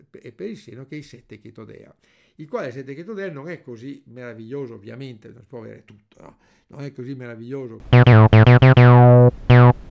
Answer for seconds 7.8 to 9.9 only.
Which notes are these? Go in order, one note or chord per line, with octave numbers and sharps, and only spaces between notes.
B2
B2
A2
A2
B2
C3
B2
B2